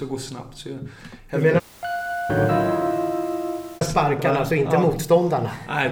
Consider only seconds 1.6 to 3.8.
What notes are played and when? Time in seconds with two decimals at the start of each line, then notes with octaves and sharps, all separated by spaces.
1.83 F5 F#6
2.29 A1 D3 D#3 F#3 C#5 G6
2.49 E4 F4 D#5 F5 E6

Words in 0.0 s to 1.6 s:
gå snabbt. Så jag, du menar